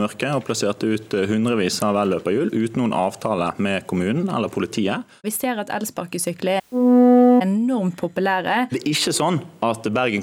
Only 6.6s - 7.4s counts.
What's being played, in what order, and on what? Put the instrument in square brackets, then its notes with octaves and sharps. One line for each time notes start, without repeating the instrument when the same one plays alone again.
[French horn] B3